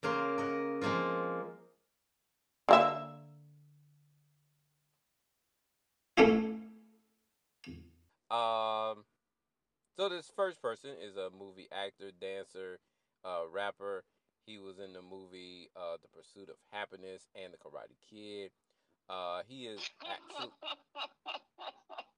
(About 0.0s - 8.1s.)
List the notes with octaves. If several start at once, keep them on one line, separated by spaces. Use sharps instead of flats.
C#3 A#3 A#4 C6
A#4 D#5 F#5
F3 G#3 A#3 C4 F4
D3 A#3 E5
A3 C#4 E4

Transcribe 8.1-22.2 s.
Um, so this first person is a movie actor, dancer, uh, rapper. He was in the movie uh, The Pursuit of Happyness and The Karate Kid. Uh, he is actually